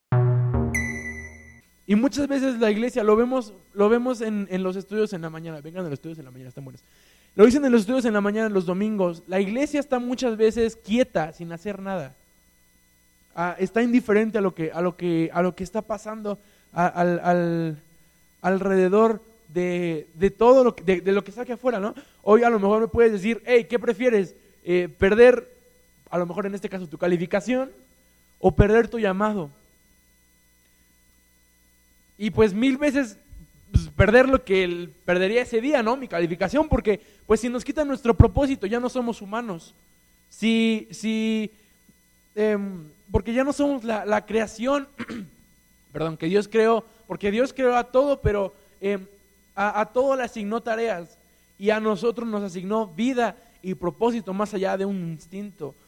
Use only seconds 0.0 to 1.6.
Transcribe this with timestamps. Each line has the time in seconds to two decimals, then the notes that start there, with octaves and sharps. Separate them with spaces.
0.12 B2
0.54 D#2
0.74 B6